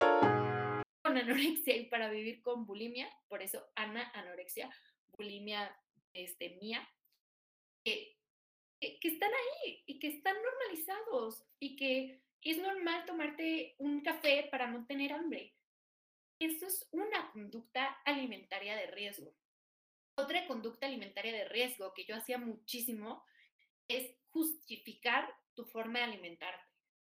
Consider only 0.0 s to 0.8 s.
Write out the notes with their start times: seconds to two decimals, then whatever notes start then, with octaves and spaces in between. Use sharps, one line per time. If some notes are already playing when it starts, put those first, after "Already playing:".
0.01 D4 F4 A4 A#4 C#5
0.22 G#2 B2 G#4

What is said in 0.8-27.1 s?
con anorexia y para vivir con bulimia, por eso Ana, anorexia, bulimia, este, mía, que están ahí y que están normalizados y que es normal tomarte un café para no tener hambre. Eso es una conducta alimentaria de riesgo. Otra conducta alimentaria de riesgo que yo hacía muchísimo es justificar tu forma de alimentarte.